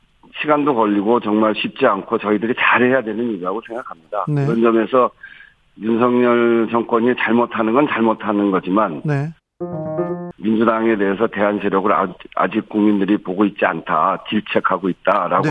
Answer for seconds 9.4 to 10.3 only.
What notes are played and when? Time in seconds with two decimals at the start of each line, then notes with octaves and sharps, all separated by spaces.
9.60 F3
9.72 D#3
9.85 D#3
9.98 F3
10.09 F3